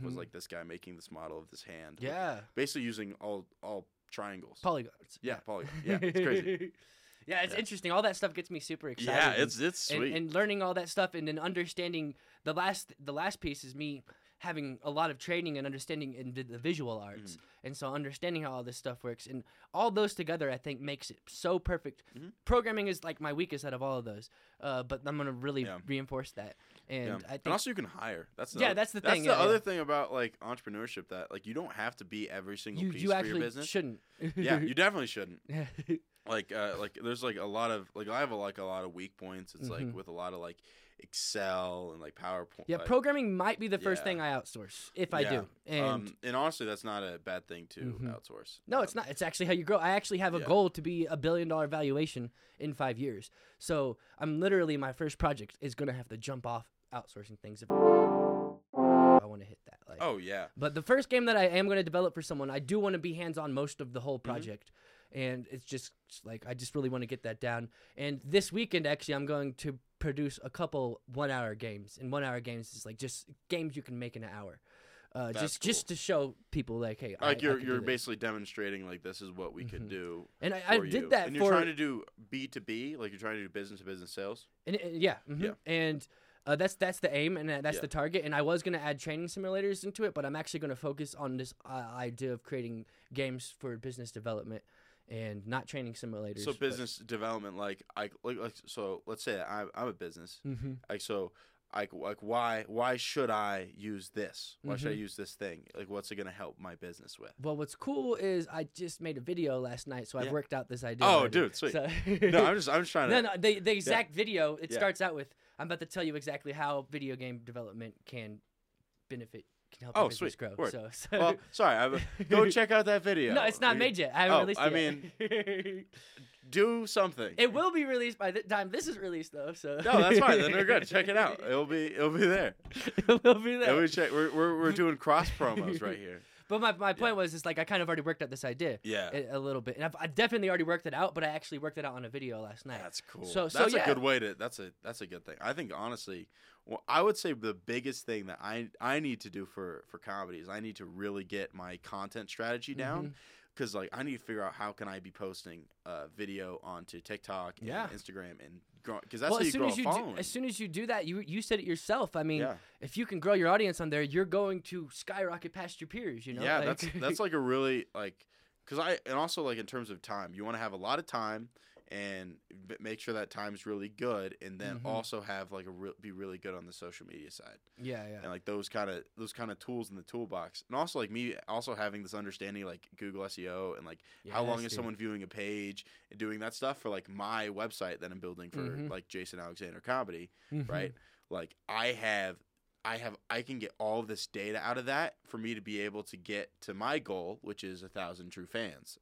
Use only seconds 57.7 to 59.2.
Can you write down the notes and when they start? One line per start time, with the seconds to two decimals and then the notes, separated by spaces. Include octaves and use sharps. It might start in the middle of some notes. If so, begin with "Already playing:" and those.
Already playing: F2 D3 G3
57.81 F4 A4
58.76 F2 C3 F3 C4